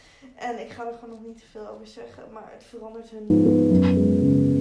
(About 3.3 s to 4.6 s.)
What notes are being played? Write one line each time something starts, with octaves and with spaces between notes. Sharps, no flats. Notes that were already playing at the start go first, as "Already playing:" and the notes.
Already playing: G#2 F3 G#3 B3
B3
F#2
G#3
C#3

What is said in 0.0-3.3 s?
En ik ga er gewoon nog niet te veel over zeggen, maar het verandert hun